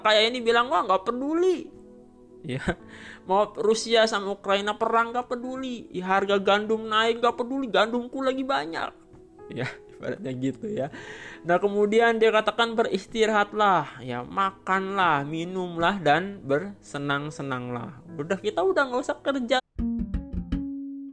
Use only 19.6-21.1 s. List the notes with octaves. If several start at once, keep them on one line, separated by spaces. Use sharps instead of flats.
A#3
G3
C#4
F3 C4
C#4